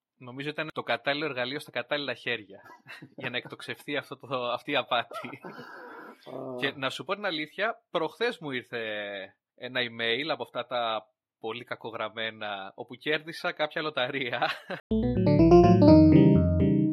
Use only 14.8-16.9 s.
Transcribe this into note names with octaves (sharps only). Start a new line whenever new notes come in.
B1 A3
B2 B3
A2 F#3
D3 D4
B1 E3 E4
F3 F4
A2 F3 F#3 F4
D4
F2 D#3 D#4
C#3 E3 G3
F2
C#3 E3 G3